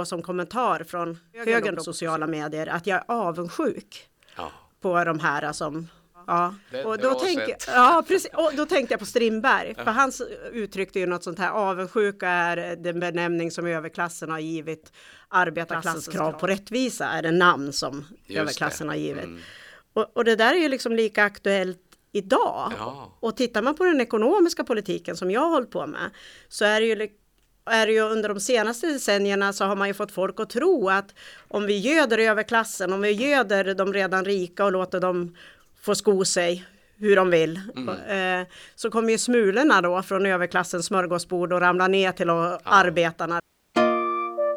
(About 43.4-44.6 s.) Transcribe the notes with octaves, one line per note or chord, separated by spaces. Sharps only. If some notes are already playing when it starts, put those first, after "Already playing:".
A#3 F4 D#5 D6
D5